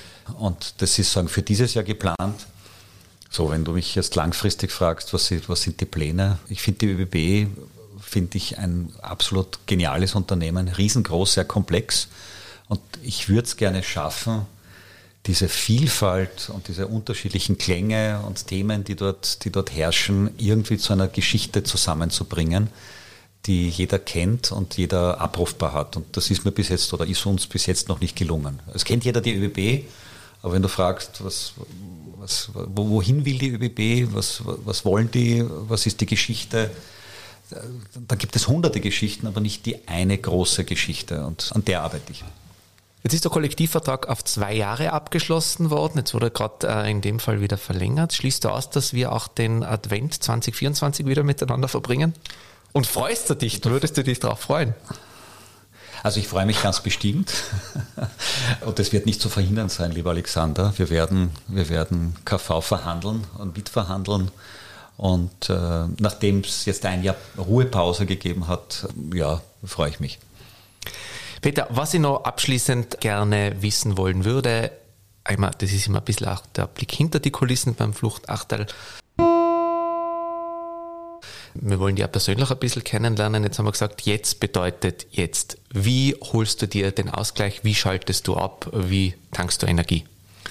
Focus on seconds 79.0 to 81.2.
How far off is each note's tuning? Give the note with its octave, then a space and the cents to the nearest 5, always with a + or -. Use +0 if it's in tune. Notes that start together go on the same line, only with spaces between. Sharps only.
E4 +45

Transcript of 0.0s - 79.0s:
Und das ist sagen, für dieses Jahr geplant. So, wenn du mich jetzt langfristig fragst, was sind, was sind die Pläne? Ich finde die ÖBB, finde ich ein absolut geniales Unternehmen, riesengroß, sehr komplex. Und ich würde es gerne schaffen, diese Vielfalt und diese unterschiedlichen Klänge und Themen, die dort, die dort herrschen, irgendwie zu einer Geschichte zusammenzubringen die jeder kennt und jeder abrufbar hat. Und das ist mir bis jetzt oder ist uns bis jetzt noch nicht gelungen. Es kennt jeder die ÖBB, aber wenn du fragst, was, was, wohin will die ÖBB, was, was wollen die, was ist die Geschichte, da gibt es hunderte Geschichten, aber nicht die eine große Geschichte und an der arbeite ich. Jetzt ist der Kollektivvertrag auf zwei Jahre abgeschlossen worden. Jetzt wurde gerade äh, in dem Fall wieder verlängert. Schließt du aus, dass wir auch den Advent 2024 wieder miteinander verbringen? Und freust du dich? Würdest du dich darauf freuen? Also ich freue mich ganz bestimmt. Und das wird nicht zu verhindern sein, lieber Alexander. Wir werden, wir werden KV verhandeln und mitverhandeln. Und äh, nachdem es jetzt ein Jahr Ruhepause gegeben hat, ja, freue ich mich. Peter, was ich noch abschließend gerne wissen wollen würde, einmal, das ist immer ein bisschen auch der Blick hinter die Kulissen beim Fluchtachtel.